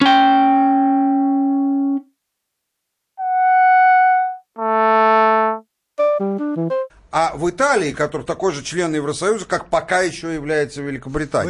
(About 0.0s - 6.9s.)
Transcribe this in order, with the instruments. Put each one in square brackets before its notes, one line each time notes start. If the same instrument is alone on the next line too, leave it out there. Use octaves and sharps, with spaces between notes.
[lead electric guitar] C#4 G5
[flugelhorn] F#5
A3
[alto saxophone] D5
G3
D4
E3
C5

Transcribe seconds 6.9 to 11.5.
а в Италии, который такой же член Евросоюза, как пока еще является Великобритания.